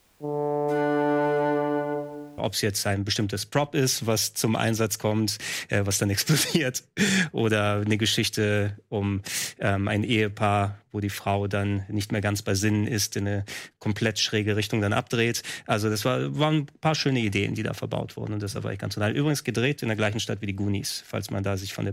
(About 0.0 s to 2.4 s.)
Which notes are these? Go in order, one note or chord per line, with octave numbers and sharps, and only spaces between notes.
D3
D4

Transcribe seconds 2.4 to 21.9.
Ob es jetzt ein bestimmtes Prop ist, was zum Einsatz kommt, äh, was dann explodiert, oder eine Geschichte um ähm, ein Ehepaar, wo die Frau dann nicht mehr ganz bei Sinnen ist, in eine komplett schräge Richtung dann abdreht. Also das war, waren ein paar schöne Ideen, die da verbaut wurden und das war echt ganz toll. Übrigens gedreht in der gleichen Stadt wie die Goonies, falls man da sich von der